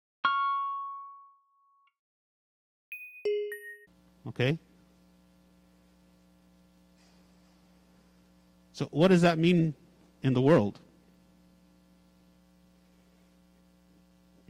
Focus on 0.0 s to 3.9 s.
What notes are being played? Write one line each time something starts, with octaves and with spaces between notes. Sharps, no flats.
C#6 F6
D#7
G#4
A#6